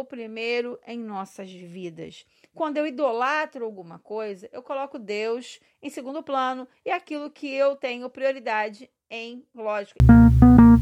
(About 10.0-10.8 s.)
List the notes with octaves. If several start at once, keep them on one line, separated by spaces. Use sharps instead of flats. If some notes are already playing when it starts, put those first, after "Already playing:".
Already playing: C#2 B2
A#3
B3
A#3